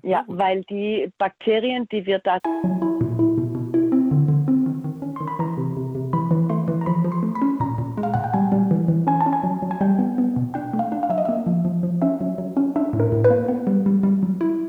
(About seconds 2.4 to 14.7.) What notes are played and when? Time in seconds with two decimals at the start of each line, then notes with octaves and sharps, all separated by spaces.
2.45 E4 G#5
2.64 F#3
2.82 E4
3.01 A#2
3.19 E4
3.38 B2
3.55 B2
3.74 E4
3.92 C4
4.11 D3
4.28 D3
4.48 C4
4.66 D#3
4.84 D#3
5.02 C#4
5.16 D#3 C6
5.28 B5
5.39 E3 A#5
5.57 C3
5.77 C3
5.95 C3
6.13 E3 B5
6.31 E3
6.50 A3 C6
6.68 E3
6.81 A#5
6.86 F3 B5
7.04 F3
7.12 C6
7.23 A3
7.35 B5
7.42 C#4
7.60 A#2 A#5
7.78 A#2
7.97 G#3
8.03 F5
8.14 A#2 F#5
8.24 G5
8.34 G3 G#5
8.52 G3
8.71 E3
8.88 E3
9.07 C#4 G#5
9.21 A5
9.26 C#4
9.33 G#5
9.44 F#3
9.62 F#3
9.71 G#5
9.81 G3 G5
9.99 B3
10.18 B3
10.36 B2
10.54 D4 G5
10.73 A3
10.79 F5
10.92 D4
11.03 F5
11.10 F#3 E5
11.18 D#5
11.25 A#3 E5
11.46 F3
11.65 F3
11.83 F3
12.02 C#4 E5
12.21 F#3
12.38 F#3
12.57 C#4
12.76 D4 E5
12.93 A2
13.00 A#4
13.12 A2
13.24 B4
13.30 A#3
13.48 B3
13.67 G3
13.86 G3
14.03 G3
14.23 F#3
14.41 E4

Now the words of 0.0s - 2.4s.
Ja, gut. weil die Bakterien, die wir da